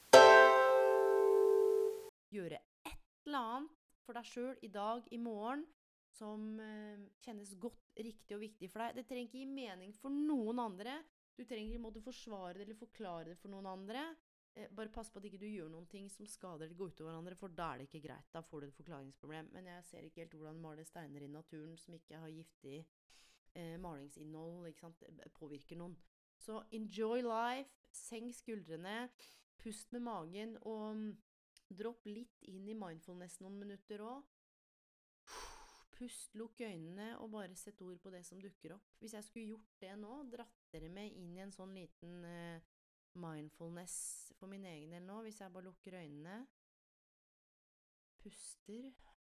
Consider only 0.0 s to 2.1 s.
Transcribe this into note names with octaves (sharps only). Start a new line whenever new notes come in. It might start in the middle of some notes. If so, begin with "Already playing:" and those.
G4 A4 C5 E5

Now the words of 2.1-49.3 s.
gjøre et eller annet for deg sjøl i dag, i morgen, som eh, kjennes godt, riktig og viktig for deg. Det trenger ikke gi mening for noen andre. Du trenger ikke måtte forsvare det eller forklare det for noen andre. Eh, bare pass på at ikke du gjør noen ting som skader eller går utover hverandre, for da er det ikke greit. Da får du et forklaringsproblem. Men jeg ser ikke helt hvordan male steiner i naturen som ikke har giftig eh, malingsinnhold ikke sant, påvirker noen. Så enjoy life, senk skuldrene, pust med magen, og mm, dropp litt inn i mindfulness noen minutter òg. Pust, lukk øynene, og bare sett ord på det som dukker opp. Hvis jeg skulle gjort det nå, dratt dere med inn i en sånn liten eh, mindfulness for min egen del nå, hvis jeg bare lukker øynene, puster,